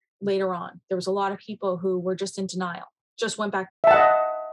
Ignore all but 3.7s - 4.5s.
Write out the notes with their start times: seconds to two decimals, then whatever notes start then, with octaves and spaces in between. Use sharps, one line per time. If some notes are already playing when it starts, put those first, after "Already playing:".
3.84 E5
3.87 A5
3.91 F#5
3.94 D#5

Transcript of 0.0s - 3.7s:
later on there was a lot of people who were just in denial just went back